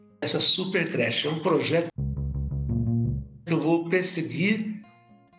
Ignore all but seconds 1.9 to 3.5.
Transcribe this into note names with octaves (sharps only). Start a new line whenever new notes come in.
C#2
C#2
C#2
C#2
A#2
A#2
C#2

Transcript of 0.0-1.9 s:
Essa super creche é um projeto